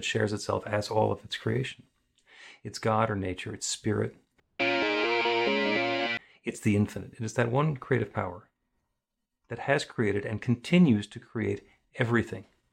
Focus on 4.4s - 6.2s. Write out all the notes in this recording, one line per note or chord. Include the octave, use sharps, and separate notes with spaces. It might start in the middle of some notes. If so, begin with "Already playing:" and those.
A#2 C#4 F4
D#4 G#4
F4 A#4
F4 A#4
G#3 C#4
D#4
C#4 F4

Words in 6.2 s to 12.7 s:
it's the infinite. It is that one creative power that has created and continues to create everything,